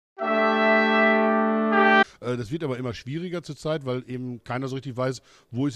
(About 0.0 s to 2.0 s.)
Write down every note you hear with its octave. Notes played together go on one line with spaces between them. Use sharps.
A3 D4 G4 E5
G4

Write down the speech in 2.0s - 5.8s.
Äh, Das wird aber immer schwieriger zurzeit, weil eben keiner so richtig weiß, wo ist